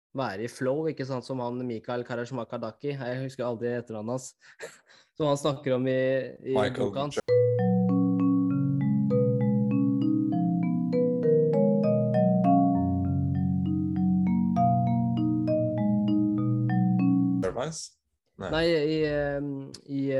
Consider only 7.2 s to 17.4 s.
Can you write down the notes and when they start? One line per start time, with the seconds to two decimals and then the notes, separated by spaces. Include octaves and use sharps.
7.28 A#2 B4
7.59 F#3
7.89 C#4
8.20 C#4
8.51 C#3
8.81 G#3
9.10 B2 B4
9.41 G#3
9.71 C#4
10.02 D#4
10.32 F3
10.63 B3
10.93 B3 B4
11.23 D#3 A#4
11.53 G#3 C#5
11.84 B2 D#5
12.14 F#3 D#5
12.44 C#4 F5
12.75 F#2
13.05 C#3
13.35 F#3
13.66 D#4
13.96 F#3
14.27 A#3
14.56 B2 F5
14.87 A#3
15.17 D#4
15.48 A#2 D#5
15.78 G#3
16.08 D#4
16.38 B2
16.70 F#3
16.99 C#4